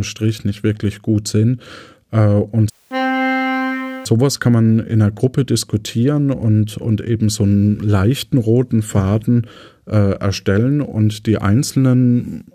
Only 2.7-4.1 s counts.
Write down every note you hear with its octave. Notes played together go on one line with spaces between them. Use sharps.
C4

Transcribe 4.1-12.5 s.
sowas kann man in einer Gruppe diskutieren und, und eben so einen leichten roten Faden äh, erstellen und die einzelnen